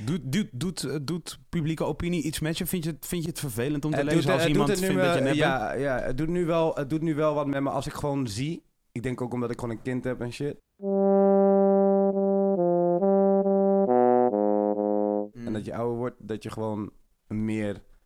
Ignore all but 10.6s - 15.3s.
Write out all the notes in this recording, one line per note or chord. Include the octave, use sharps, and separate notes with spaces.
G3
G3
F3
G3
G3
B2
G#2
G#2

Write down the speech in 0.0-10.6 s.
Doet, doet, doet, eh, doet publieke opinie iets met je? Vind je het, vind je het vervelend om te Het lezen doet- als het iemand het vindt dat je nep ja, ja, het doet, nu wel, het doet nu wel wat met me als ik gewoon zie. Ik denk ook omdat ik gewoon een kind heb en shit.